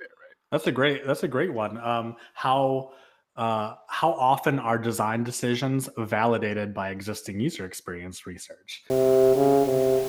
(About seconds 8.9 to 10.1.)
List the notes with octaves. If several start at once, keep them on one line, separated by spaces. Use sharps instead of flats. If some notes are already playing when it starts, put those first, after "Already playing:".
Already playing: C3
C#3
C3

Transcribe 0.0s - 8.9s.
there, right? That's a great. That's a great one. Um, how uh, how often are design decisions validated by existing user experience research?